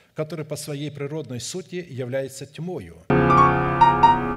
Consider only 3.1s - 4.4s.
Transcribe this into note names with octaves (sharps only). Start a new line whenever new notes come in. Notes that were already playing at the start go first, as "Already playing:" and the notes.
Already playing: E2 C#3 F3
D6
C#6
A#5
A#5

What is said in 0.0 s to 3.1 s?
который по своей природной сути является тьмою.